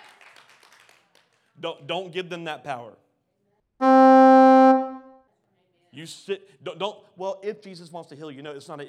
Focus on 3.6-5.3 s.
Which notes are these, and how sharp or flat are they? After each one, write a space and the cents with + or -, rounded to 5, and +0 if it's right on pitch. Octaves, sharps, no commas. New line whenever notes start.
C4 +10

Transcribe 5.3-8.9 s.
You sit, don't, don't, well, if Jesus wants to heal you, no, it's not an